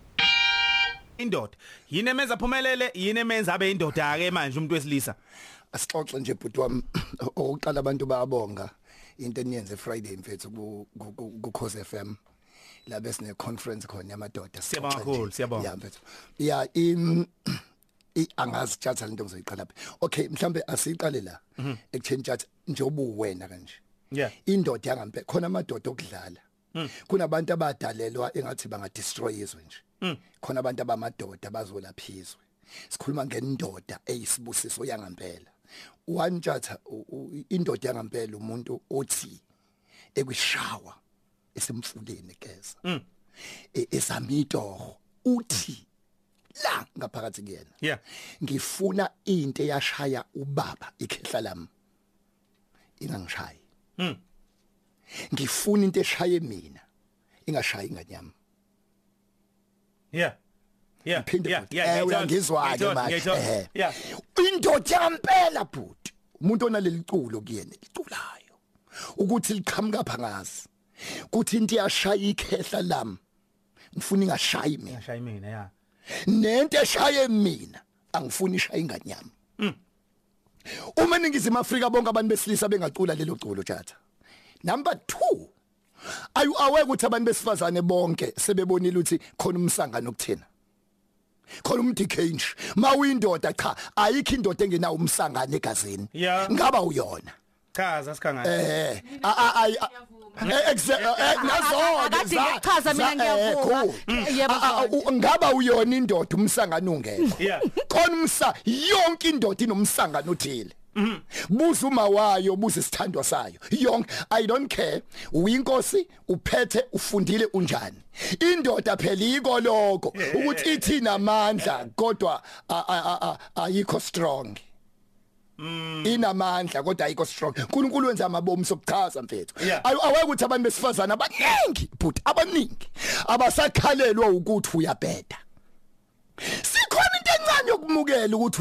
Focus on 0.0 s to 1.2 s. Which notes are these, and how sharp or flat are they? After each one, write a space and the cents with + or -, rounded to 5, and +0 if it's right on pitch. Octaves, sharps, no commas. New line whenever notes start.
A#4 +20 G5 +20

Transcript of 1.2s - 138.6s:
indoda? Yini emenza phumelele yini emenza abe indoda ke manje umuntu wesilisa? Asixoxe nje bhuti wami. Oqala abantu bayabonga into eniyenze Friday mfethu ku Khosi FM la besine conference khona yamadoda Siyabonga kakhulu, siyabonga. ya mfethu ya im i angazi tjatha lento ngizoyiqala phi okay mhlambe asiqale la. Ekutheni tjatha njengoba uwena kanje. Yeah. indoda yangampe khona amadoda okudlala. Kunabantu abadalelwa engathi banga destroy izwe nje. Khona abantu abamadoda bazolaphizwe sikhuluma ngendoda eyisibusiso yangampela. Wantshatha indoda yangampela umuntu othi ekwishawa esemfuleni geza E- esamitoho uthi la ngaphakathi kuyena Yeah. ngifuna into eyashaya ubaba ikhehla lami ingangishayi ngifuna into eshaye mina ingashayi inganyama Yeah. Yeah. Yeah. yeah ngiyayithola, uyangizwa ke manje Yeah indoda yampela bhuti umuntu onaleli culo kuyena liculayo ukuthi liqhamuka phangazi kuthi into yashaya ikhehla lami. Ngifuna ingashayi mina. Ngashaya mina yeah nento eshaye mina angifuni ishaye inganyama uma ningizima Afrika bonke abantu besilisa bengacula lelo culo tjatha number 2 ayu aweke ukuthi abantu besifazane bonke sebebonile ukuthi khona umsangano kuthina? Khona umdichange mawuyindoda cha ayikho indoda engenawo umsangano egazini. Yeah. ngaba uyona? Chaza sikhangana eh a a exactly nazo Akade ngiyachaza mina ngiyavuma. Yebo, ngaba uyona indoda umsangano Yeah. khona umsa yonke indoda inomsangano uthile buza uma wayo buza isithandwa sayo. Yonke i don't care. Uyinkosi uphethe ufundile unjani. Indoda phela yiko lokho. Ukuthi ithi namandla kodwa ayikho strong. Inamandla kodwa ayikho strong. uNkulunkulu wenza amabomu sokuchaza mfethu. Aweke ukuthi abantu besifazana abaningi but abaningi abasakhalelwa ukuthi uyabheda. Sikhona into encane yokumukela ukuthi